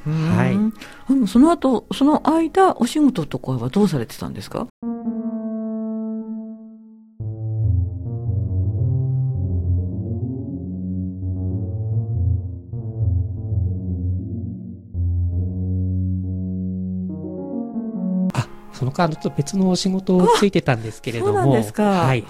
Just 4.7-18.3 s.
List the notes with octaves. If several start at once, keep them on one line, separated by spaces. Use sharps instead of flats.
A#3
A3
A2
F2
A#2
F#2
F#2
A2
C3
F#2
F2
F2
F#2
A2
A#2
C3
C#3
F2
F#2
F#2
F#2
A2
A#2
F2
A#2
A2
F2
A2
F2
F#2
F2
F#2
A2
A#2
F#2
F2
F2
F#2
F#2
D#3
F#3
C#4
A#3
A3
F#3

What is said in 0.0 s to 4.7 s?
はい。でもその後、その間、お仕事とかはどうされてたんですか？